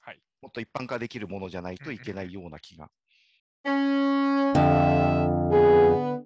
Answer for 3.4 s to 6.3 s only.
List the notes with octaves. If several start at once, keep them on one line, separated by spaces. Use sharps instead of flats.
C#4
F2 D3 G3 F4 E5
B3 G#4